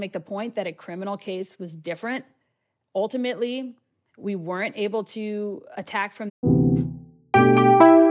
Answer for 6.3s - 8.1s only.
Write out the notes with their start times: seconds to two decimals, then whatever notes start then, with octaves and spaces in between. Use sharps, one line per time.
6.43 D2 C3 E3 B3
7.34 B2 A3 D4 G4 G5
7.57 G4 G5
7.80 E4 E5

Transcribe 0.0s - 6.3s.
make the point that a criminal case was different. Ultimately, we weren't able to attack from